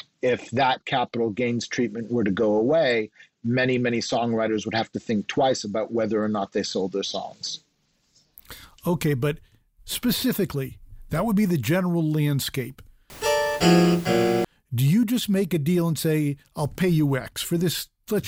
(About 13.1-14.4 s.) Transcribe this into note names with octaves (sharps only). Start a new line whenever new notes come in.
A4 A#4 D5
G#2 F3 B3 E4 F#4
B1 A#2 F#3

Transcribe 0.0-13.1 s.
If that capital gains treatment were to go away many many songwriters would have to think twice about whether or not they sold their songs. Okay but specifically that would be the general landscape.